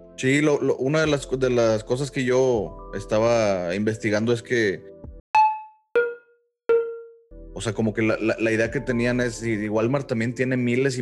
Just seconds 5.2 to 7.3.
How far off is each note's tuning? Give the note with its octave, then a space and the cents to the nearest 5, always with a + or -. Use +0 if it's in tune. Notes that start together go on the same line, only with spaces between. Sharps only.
A5 -30
A#4 +35
A#4 -15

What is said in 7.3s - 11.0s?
o sea, como que la, idea que tenían es, y Walmart también tiene miles y